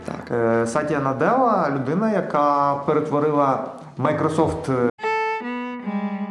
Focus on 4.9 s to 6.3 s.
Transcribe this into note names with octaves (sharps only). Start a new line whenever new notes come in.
A4
B3
G3 G#3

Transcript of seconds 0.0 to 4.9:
Так. Е, Сатія Надела людина, яка перетворила Microsoft,